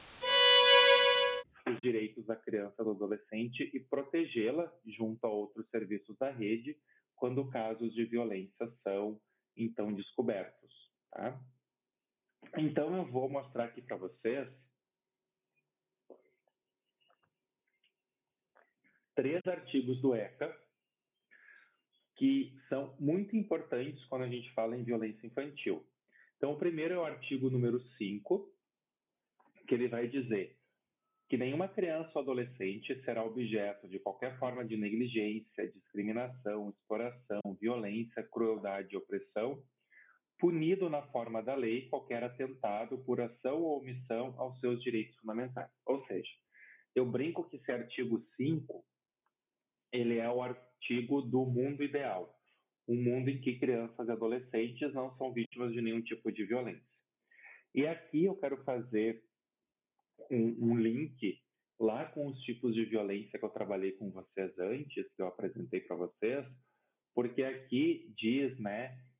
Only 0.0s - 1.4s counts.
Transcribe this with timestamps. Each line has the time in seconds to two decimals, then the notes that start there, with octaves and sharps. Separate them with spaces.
0.25 B4 C#5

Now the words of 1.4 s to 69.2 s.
os direitos da criança do adolescente e protegê-la junto a outros serviços da rede quando casos de violência são então descobertos. Tá? Então eu vou mostrar aqui para vocês três artigos do ECA que são muito importantes quando a gente fala em violência infantil. Então, o primeiro é o artigo número 5, que ele vai dizer que nenhuma criança ou adolescente será objeto de qualquer forma de negligência, discriminação, exploração, violência, crueldade e opressão, punido na forma da lei qualquer atentado por ação ou omissão aos seus direitos fundamentais. Ou seja, eu brinco que esse artigo 5 ele é o artigo do mundo ideal, um mundo em que crianças e adolescentes não são vítimas de nenhum tipo de violência. E aqui eu quero fazer um, um link lá com os tipos de violência que eu trabalhei com vocês antes, que eu apresentei para vocês, porque aqui diz, né,